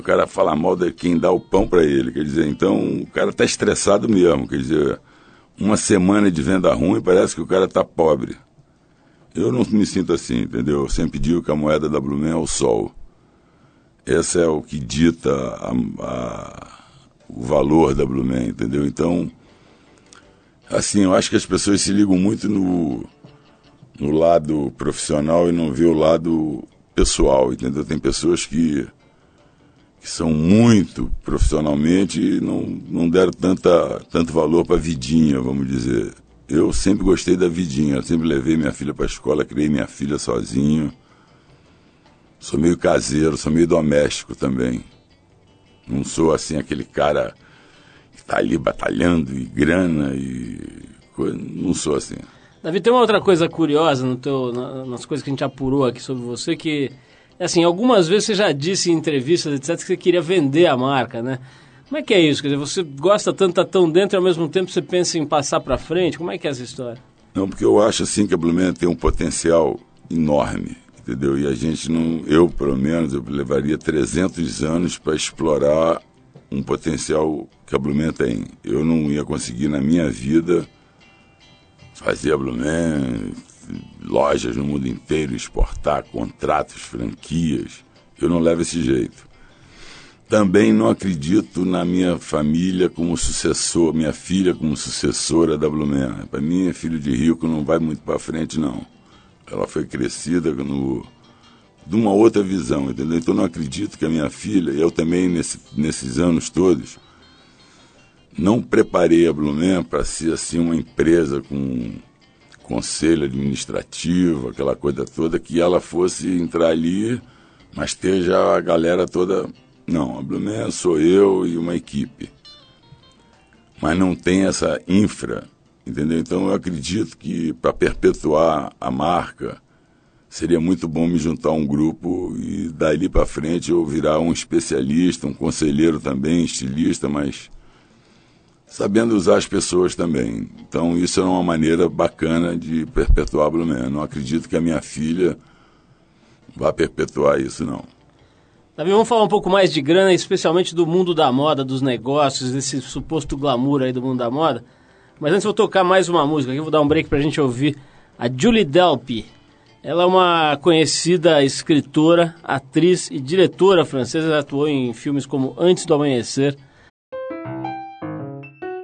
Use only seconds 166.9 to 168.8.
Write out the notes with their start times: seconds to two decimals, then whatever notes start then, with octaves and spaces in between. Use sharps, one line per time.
167.12 C5
167.30 E4
167.45 C2
167.64 G5
168.02 G#1
168.19 C#3
168.43 E7
168.62 F#4